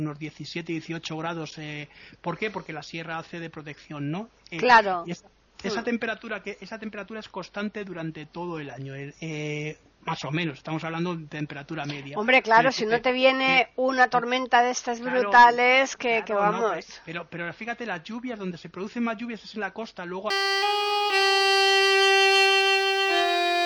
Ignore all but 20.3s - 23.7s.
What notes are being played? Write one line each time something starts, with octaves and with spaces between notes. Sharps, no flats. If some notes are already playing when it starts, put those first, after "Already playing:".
Already playing: G4
G#4
G4
F4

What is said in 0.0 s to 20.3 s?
unos 17-18 grados. Eh, ¿Por qué? Porque la sierra hace de protección, ¿no? claro. esa hmm. temperatura que esa temperatura es constante durante todo el año más o menos, estamos hablando de temperatura media. Hombre, claro, si no te viene una tormenta de estas brutales que, vamos. pero, pero fíjate, las lluvias, donde se producen más lluvias es en la costa, luego